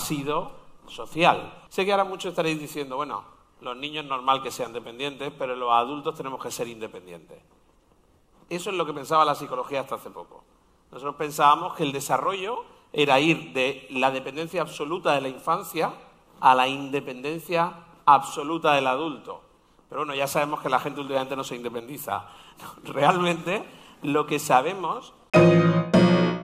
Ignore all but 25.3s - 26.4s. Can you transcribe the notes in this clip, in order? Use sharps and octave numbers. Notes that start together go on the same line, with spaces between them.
A1 F3 C#4 F4 D#5 D#7
B1 F3